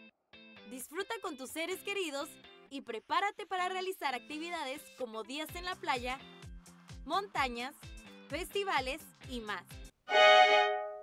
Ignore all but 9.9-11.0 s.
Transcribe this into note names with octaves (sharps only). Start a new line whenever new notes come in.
G#4 D#5 F#5